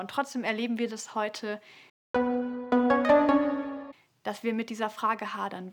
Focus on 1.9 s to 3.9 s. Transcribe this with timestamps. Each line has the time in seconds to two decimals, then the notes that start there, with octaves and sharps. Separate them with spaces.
2.14 B3 B4
2.72 B3 B4
2.90 C#4 C#5
3.05 D#5
3.09 D4 D5
3.29 C#4 C#5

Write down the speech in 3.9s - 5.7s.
dass wir mit dieser Frage hadern.